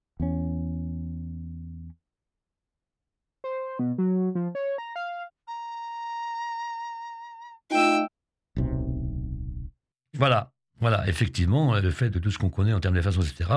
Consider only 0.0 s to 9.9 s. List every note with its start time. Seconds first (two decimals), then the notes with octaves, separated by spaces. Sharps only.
0.20 E2 C#4
3.44 C5
3.79 B2
3.98 F#3
4.35 F3
4.55 C#5
4.78 A#5
4.96 F5
5.47 A#5
7.71 A3 D#4 F4 G5 E6
8.56 D1 B1 C3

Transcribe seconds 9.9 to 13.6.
Voilà, voilà, effectivement, le fait de tout ce qu'on connaît en termes de façon, etc.,